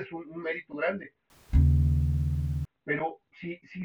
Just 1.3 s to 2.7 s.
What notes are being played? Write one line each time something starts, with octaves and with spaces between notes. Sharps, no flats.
D#2 C#3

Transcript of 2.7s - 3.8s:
Pero si, si